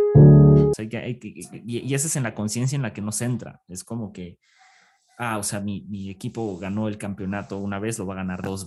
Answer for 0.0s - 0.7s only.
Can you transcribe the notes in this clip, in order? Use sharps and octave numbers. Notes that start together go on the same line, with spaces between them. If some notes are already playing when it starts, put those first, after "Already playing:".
Already playing: G#4
D2 D3 F#3